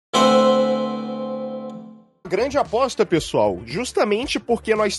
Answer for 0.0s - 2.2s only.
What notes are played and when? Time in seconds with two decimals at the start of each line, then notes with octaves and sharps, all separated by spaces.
0.14 D2 E3 C4 C5 E5 F#5